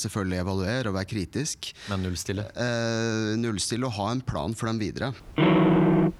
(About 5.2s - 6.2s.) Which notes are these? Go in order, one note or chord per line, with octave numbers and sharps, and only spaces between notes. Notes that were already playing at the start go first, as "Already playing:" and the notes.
D#3 E3 F#3